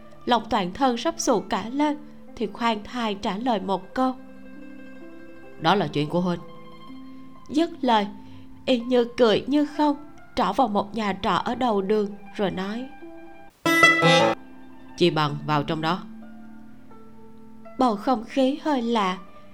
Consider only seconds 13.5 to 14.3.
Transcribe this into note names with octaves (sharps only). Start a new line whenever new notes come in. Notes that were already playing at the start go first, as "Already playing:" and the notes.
E4
E5
E3 C4
A2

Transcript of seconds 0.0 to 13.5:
lòng toàn thân sắp sụ cả lên thì khoan thai trả lời một câu. Đó là chuyện của huynh. Dứt lời y như cười như không trỏ vào một nhà trọ ở đầu đường rồi nói.